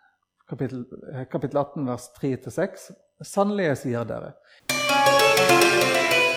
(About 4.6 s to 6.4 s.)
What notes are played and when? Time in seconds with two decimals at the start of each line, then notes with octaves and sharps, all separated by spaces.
4.69 D5
4.89 C#4
5.06 C#5
5.19 A4
5.37 F#3
5.49 F4
5.61 G3
5.81 C4
5.94 E4
6.11 B4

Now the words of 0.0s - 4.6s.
kapittel, kapittel 18, vers 3-6. Sannelig, jeg sier dere,